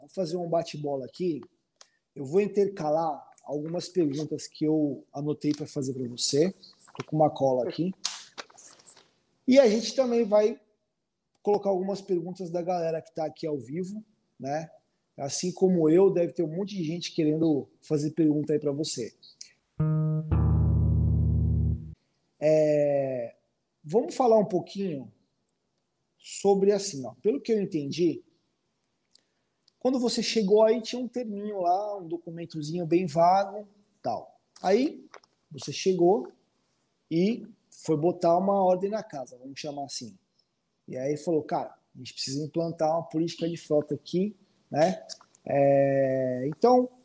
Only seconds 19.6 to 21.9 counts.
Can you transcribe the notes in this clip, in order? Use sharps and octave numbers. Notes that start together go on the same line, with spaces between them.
D#3
D#2 A2